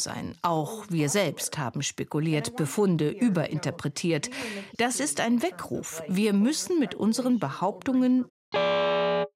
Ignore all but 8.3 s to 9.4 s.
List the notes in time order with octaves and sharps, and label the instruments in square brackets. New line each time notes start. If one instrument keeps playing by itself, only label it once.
[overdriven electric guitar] G#4 D5